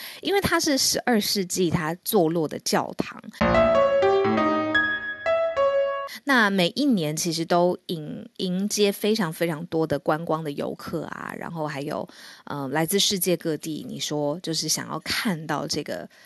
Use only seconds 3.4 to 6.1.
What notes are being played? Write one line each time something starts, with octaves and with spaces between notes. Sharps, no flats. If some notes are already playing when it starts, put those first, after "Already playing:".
A#1
E5
C#5
G4
A2
D#4
G#6
E5
C#5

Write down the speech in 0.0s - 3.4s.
因为它是十二世纪它坐落的教堂，